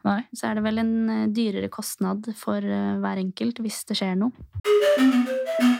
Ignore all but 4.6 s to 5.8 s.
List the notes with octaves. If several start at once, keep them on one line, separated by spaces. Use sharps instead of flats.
G#4
D5
C4
B3
C5
E5
B3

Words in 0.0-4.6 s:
Nei. Så er det vel en eh, dyrere kostnad for eh, hver enkelt hvis det skjer noe.